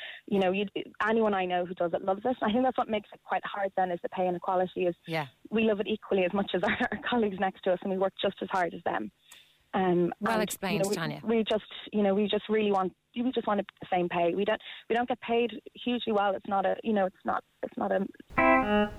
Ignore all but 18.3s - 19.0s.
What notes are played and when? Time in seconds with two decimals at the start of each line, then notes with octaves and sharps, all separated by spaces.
18.38 C4 E4
18.63 G#3